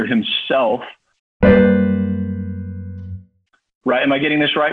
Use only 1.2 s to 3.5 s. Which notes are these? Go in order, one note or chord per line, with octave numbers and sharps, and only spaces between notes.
F#2 G3 A#3 B4 C5 D5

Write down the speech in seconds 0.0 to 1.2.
himself